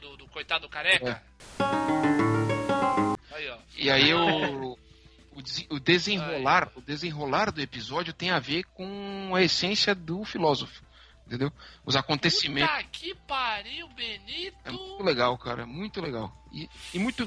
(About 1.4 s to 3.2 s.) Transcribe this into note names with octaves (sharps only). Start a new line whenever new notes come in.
C#4
D#4
D#3
D3
A2
A#4
C#5
C#4
C4
G#2